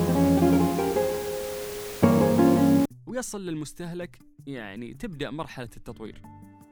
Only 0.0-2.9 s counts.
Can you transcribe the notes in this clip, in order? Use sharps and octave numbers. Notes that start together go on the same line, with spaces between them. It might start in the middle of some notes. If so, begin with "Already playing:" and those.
Already playing: F2 E3 G#3
C4
C#4
G4
C#4 F4
A#4
F4 G#4
G4 A#4
G#4 C5
G2 E3 A#3 A#4 C#5
G#4 C5
C#4 F4
C#4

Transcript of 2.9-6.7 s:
ويصل للمستهلك يعني تبدأ مرحلة التطوير.